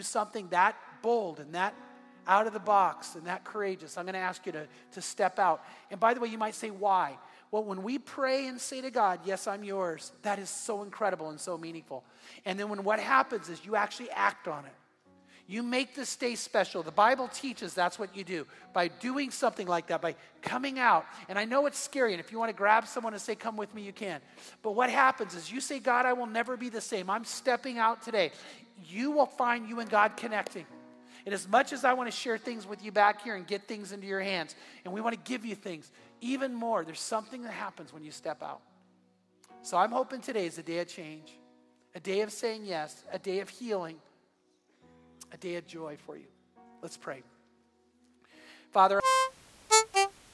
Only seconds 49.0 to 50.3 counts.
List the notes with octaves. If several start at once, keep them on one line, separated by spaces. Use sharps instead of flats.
C5
A4
G4